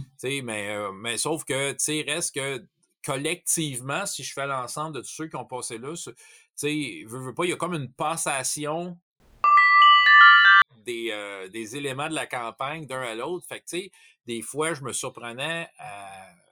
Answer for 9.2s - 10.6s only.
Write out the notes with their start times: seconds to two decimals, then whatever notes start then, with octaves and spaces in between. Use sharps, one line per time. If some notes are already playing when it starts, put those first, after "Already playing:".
9.44 D6
9.57 B6
9.82 F#7
10.06 A6
10.21 F6
10.45 G6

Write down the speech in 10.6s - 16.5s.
des, euh, des éléments de la campagne d'un à l'autre. Fait que, tu sais, des fois, je me surprenais à